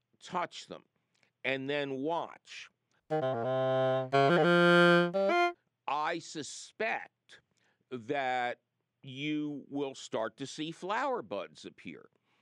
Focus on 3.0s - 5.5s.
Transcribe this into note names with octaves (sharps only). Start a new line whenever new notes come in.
D#3
C3
A#2
C3
C#3
F3
D#3
F3
G3
F4